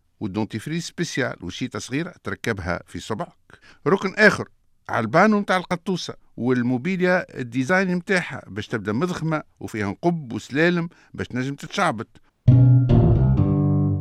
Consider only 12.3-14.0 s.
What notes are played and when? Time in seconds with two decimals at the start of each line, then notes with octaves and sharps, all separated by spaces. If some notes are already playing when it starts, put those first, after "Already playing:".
12.48 B2 C#4
12.89 E1 A1 D#2 A#2
13.15 C2
13.37 G2 D3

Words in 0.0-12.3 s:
وال dentifrice spécial وشيطة صغيرة تركبها في صبعك. ركن آخر على ال panier نتاع القطوسة والموبيليا ال design نتاعها باش تبدأ مضخمة وفيها نقب وسلالم باش تنجم تتشعبط.